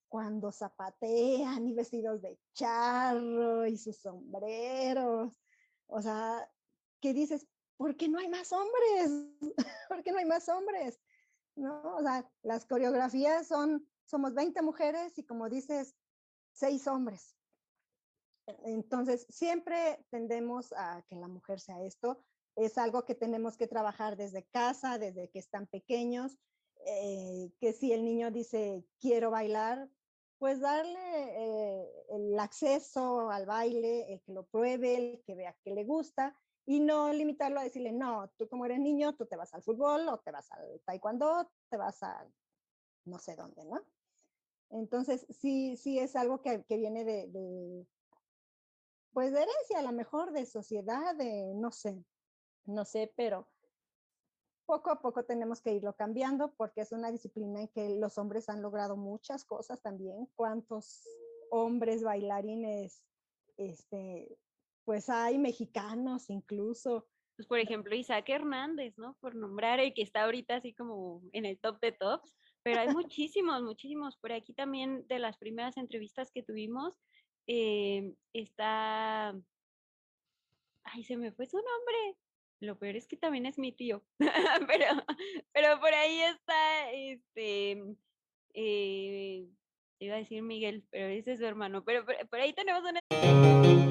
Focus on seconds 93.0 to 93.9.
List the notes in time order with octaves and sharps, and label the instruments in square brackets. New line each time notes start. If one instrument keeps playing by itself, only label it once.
[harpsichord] D#3
[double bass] C#3 [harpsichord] F3
[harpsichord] D#3
F3